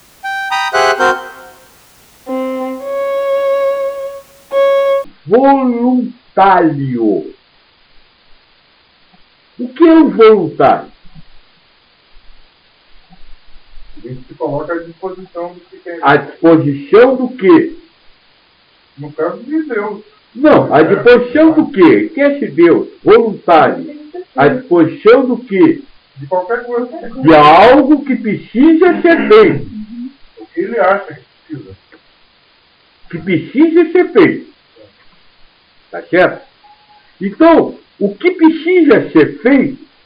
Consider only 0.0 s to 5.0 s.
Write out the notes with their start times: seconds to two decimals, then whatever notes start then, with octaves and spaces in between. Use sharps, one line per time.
0.24 G5
0.51 G5 A#5 B5 D#6
0.74 G4 G#4 C5 E5 F#5 F#6
0.99 C4 F#4 A#4 C5 G6
2.29 C4
2.84 C#5
4.53 C#5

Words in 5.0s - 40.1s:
voluntário. O que é um voluntário? A gente se coloca à disposição do que quer. À disposição do quê? No caso de Deus. Não, à disposição do quê? Que é esse Deus? Voluntário. À disposição do quê? De qualquer coisa. De algo que precisa ser feito. O que ele acha que precisa. Que precisa ser feito. Tá certo? Então, o que precisa ser feito